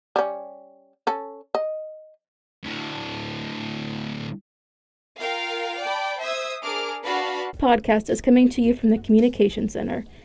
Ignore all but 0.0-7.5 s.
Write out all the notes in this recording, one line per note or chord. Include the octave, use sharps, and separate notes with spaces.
G3 C#4
C#4 A4
D#5
D2 A2
F4 A#4 F5 G5
D5 G5 A5 B5
C5 E5 D#6 E6 G#6
D4 G#4 A#4 D6 F6
D4 F#4 B4 F5 A5 B5